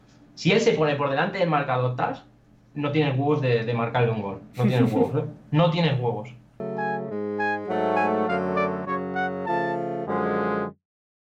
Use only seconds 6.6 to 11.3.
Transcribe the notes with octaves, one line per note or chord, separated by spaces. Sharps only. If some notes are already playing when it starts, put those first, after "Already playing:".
Already playing: C#3 F#3 A3
G#5
G#2 G#3
G#5
G#2 F#3 A3
G#5
F#2 D3 F#3 A3 F5
D5
F#2 C#3 F#3 C#5
F#5
C#3 F3 A3 A5
F#2 D3 F3 G#3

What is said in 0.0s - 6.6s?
Si él se pone por delante del marcador Taz, no tienes huevos de, de marcarle un gol. No tienes huevos, ¿eh? No tienes huevos.